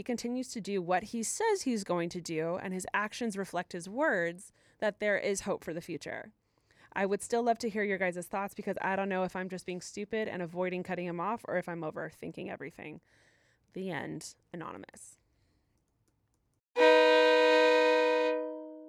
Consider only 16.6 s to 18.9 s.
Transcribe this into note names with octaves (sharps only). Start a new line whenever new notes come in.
D#4 B4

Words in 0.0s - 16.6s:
continues to do what he says he's going to do and his actions reflect his words, that there is hope for the future. I would still love to hear your guys' thoughts because I don't know if I'm just being stupid and avoiding cutting him off or if I'm overthinking everything. The end. Anonymous.